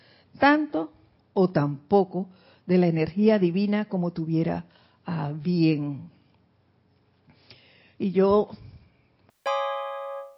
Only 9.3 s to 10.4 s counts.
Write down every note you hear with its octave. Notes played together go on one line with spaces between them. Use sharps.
C#5 E5 G#5 C6 D6 D#6